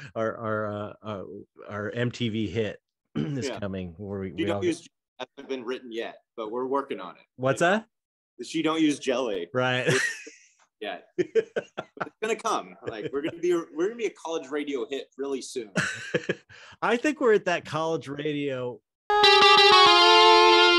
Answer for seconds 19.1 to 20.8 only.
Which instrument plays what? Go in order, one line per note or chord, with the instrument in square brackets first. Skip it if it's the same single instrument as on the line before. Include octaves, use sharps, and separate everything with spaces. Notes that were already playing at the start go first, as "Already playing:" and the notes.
Already playing: [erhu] G#4
[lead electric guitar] G4
G4
G4
F#4
F4
[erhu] A4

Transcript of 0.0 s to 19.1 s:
our our uh, uh, our mtv hit is Yeah. coming where we, we all, don't use hasn't been written yet, but we're working on it. what's that She don't use jelly right yeah it's gonna come. Like we're gonna be we're gonna be a college radio hit really soon. I think we're at that college radio